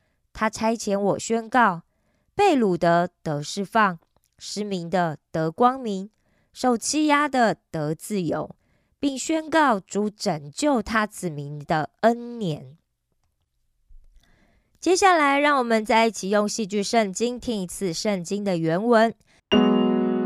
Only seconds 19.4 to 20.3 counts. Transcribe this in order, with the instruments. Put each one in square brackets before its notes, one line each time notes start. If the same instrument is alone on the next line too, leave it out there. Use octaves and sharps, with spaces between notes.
[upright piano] F#3 G#3 B3 F#4 F7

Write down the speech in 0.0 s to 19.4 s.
他差遣我宣告：被掳的得释放，失明的得光明，受欺压的得自由，并宣告主拯救他子民的恩年。接下来，让我们再一起用戏剧圣经听一次圣经的原文：